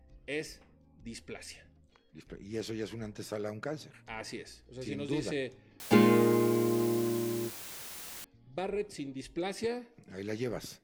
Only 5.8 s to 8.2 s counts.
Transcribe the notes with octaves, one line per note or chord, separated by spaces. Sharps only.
A#2 G#3 A#3 D#4 F4 G#4